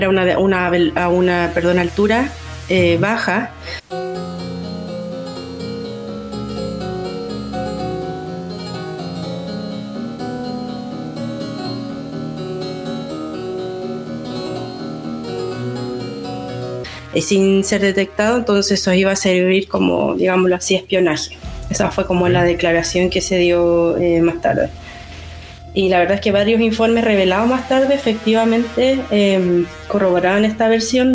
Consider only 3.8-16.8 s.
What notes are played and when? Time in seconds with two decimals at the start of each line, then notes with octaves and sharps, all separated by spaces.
3.91 F3 F#4
4.15 F2 G#4
4.39 F2 A#4
4.63 G#3
4.87 F3
5.12 F2
5.26 G#4
5.36 F2 A#4
5.60 G#3 A#4
5.84 C#3
6.08 C#2
6.32 C#2 G#4
6.49 A#4
6.56 F3 G#4
6.80 C#3 F#4
7.04 C#2 A#4
7.29 C#2 G#4
7.53 F3 F#4
7.66 G#4
7.78 D#3 F#4
8.02 F2
8.26 F2
8.50 G#3
8.59 A#4
8.66 G#4
8.74 D#3 F#4
8.98 F2 F4
9.15 D#4
9.23 F2 C#4
9.47 G#3
9.71 C#3
9.95 D#2
10.19 D#2 B3
10.44 G#3
10.68 C#3
10.91 D#2
11.16 D#2 C#4
11.40 G#3 C#4
11.58 F#4
11.64 C#3 F4
11.89 D#2
12.12 D#2
12.37 F#3
12.61 C#3 C#4
12.85 D#2 C#4
13.09 D#2 D#4
13.34 F#3
13.58 C#3
13.82 D#2
14.06 D#2
14.25 B3
14.30 F#3
14.35 C#4
14.45 D#4
14.55 C#3 F4
14.79 D#2
15.04 D#2
15.24 F#3 A#4
15.38 G#4
15.51 B2 F#4
15.76 C#2 G#4
15.99 C#2 A#4
16.24 F#3 B4
16.48 B2 C#5
16.62 D#5